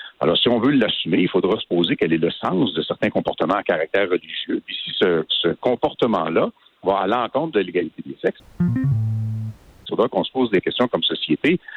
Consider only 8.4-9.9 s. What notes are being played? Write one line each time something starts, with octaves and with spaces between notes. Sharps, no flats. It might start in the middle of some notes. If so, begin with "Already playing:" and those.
F3
A#2
C4
C#3
A2